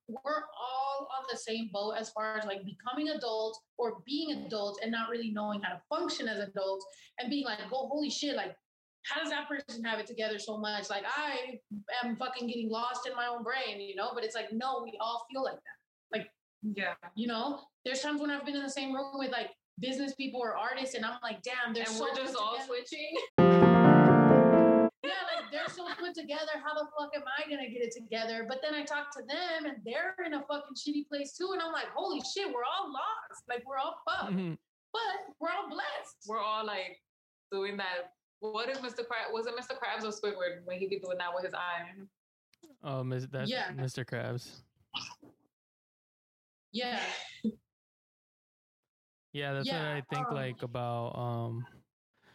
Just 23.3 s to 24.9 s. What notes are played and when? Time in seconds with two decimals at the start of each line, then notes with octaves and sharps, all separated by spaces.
23.38 F3 G3
23.61 F3 A#3
23.74 A#3
23.84 D3 A3
24.08 F3 A#3
24.30 A3 C4
24.53 E4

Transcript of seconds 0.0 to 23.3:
we're all on the same boat as far as like becoming adults or being adults and not really knowing how to function as adults and being like oh holy shit like how does that person have it together so much? Like i am fucking getting lost in my own brain you know? But it's like no we all feel like that. Like Yeah. you know? There's times when i've been in the same room with like business people or artists and i'm like damn they're and so we're just put all together switching.